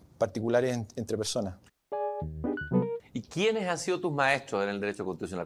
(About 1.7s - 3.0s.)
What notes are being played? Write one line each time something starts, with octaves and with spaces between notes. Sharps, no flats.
G#4 D5 G#5
D#2
B3 D4 D#4 G4 G#4
D2 F#6
C3 F#3 G3 B3 A4 B4
A#4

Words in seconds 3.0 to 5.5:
¿Y quiénes han sido tus maestros en el derecho constitucional?